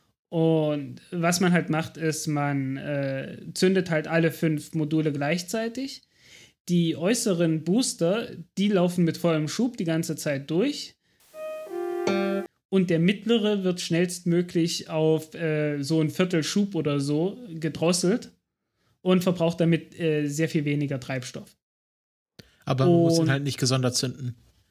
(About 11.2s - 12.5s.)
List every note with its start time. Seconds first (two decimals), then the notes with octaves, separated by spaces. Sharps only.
11.35 D#5
11.70 F4 G4
12.07 G3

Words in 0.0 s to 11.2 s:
Und was man halt macht, ist, man äh, zündet halt alle fünf Module gleichzeitig. Die äußeren Booster, die laufen mit vollem Schub die ganze Zeit durch.